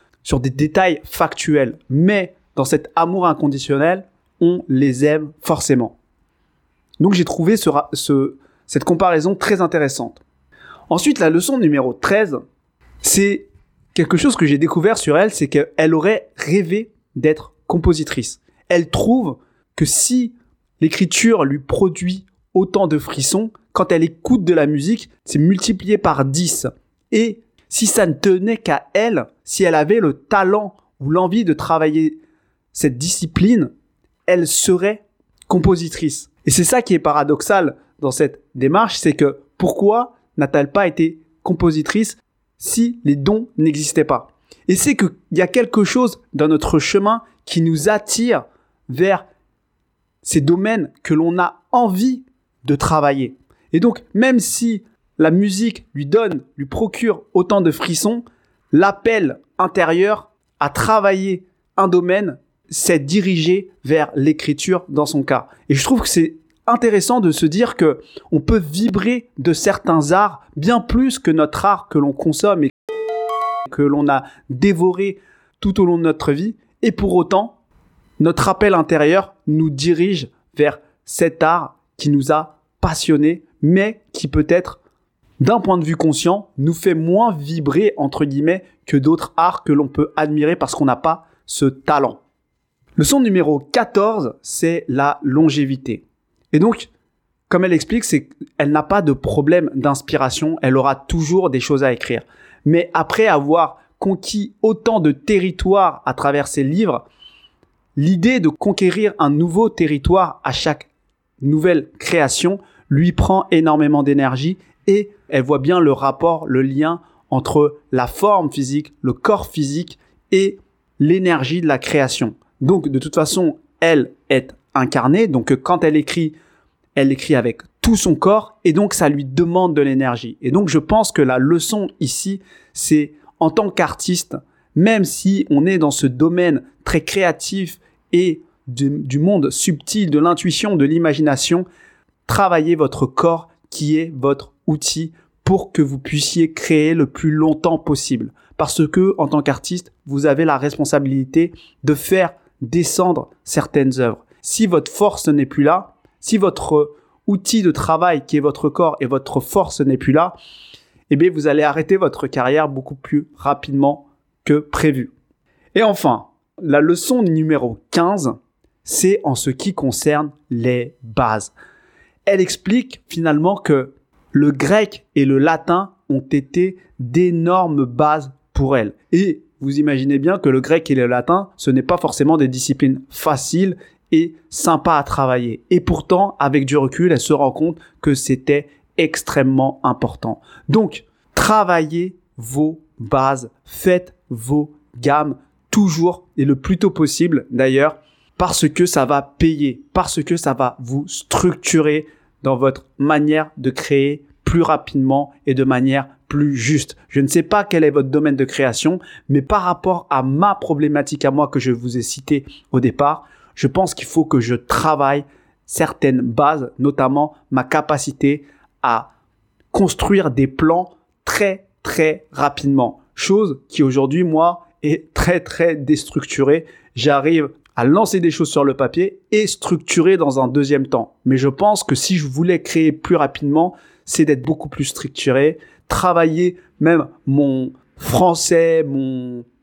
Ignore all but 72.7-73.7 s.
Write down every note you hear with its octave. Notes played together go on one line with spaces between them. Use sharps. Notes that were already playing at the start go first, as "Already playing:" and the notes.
A4
F5
C#6
F5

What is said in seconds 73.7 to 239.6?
que l'on a dévoré tout au long de notre vie. Et pour autant, notre appel intérieur nous dirige vers cet art qui nous a passionnés, mais qui peut-être d'un point de vue conscient, nous fait moins vibrer, entre guillemets, que d'autres arts que l'on peut admirer parce qu'on n'a pas ce talent. Leçon numéro 14, c'est la longévité. Et donc, comme elle explique, c'est qu'elle n'a pas de problème d'inspiration, elle aura toujours des choses à écrire. Mais après avoir conquis autant de territoires à travers ses livres, l'idée de conquérir un nouveau territoire à chaque nouvelle création lui prend énormément d'énergie et elle voit bien le rapport, le lien entre la forme physique, le corps physique et l'énergie de la création. Donc de toute façon, elle est incarnée, donc quand elle écrit, elle écrit avec tout son corps et donc ça lui demande de l'énergie. Et donc je pense que la leçon ici, c'est en tant qu'artiste, même si on est dans ce domaine très créatif et du, monde subtil, de l'intuition, de l'imagination, travaillez votre corps qui est votre outil pour que vous puissiez créer le plus longtemps possible. Parce que, en tant qu'artiste, vous avez la responsabilité de faire descendre certaines œuvres. Si votre force n'est plus là, si votre outil de travail qui est votre corps et votre force n'est plus là, eh bien, vous allez arrêter votre carrière beaucoup plus rapidement que prévu. Et enfin, la leçon numéro 15, c'est en ce qui concerne les bases. Elle explique finalement que le grec et le latin ont été d'énormes bases pour elle. Et vous imaginez bien que le grec et le latin, ce n'est pas forcément des disciplines faciles et sympas à travailler. Et pourtant, avec du recul, elle se rend compte que c'était extrêmement important. Donc, travaillez vos bases, faites vos gammes toujours et le plus tôt possible d'ailleurs, parce que ça va payer, parce que ça va vous structurer dans votre manière de créer plus rapidement et de manière plus juste. Je ne sais pas quel est votre domaine de création, mais par rapport à ma problématique à moi que je vous ai citée au départ, je pense qu'il faut que je travaille certaines bases, notamment ma capacité à construire des plans très très rapidement. Chose qui aujourd'hui, moi, est très très déstructurée. J'arrive à lancer des choses sur le papier et structurer dans un deuxième temps. Mais je pense que si je voulais créer plus rapidement, c'est d'être beaucoup plus structuré, travailler même mon français, mon,